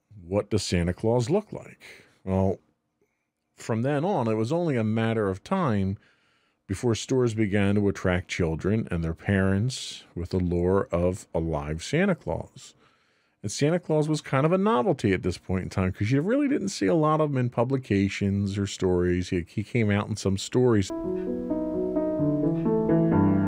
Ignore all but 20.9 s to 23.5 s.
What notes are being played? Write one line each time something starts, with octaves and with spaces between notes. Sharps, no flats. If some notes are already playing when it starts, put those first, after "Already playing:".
Already playing: E4
F#3
B3
D#4
F#3
D#4
D3
E3
A3
E3
G2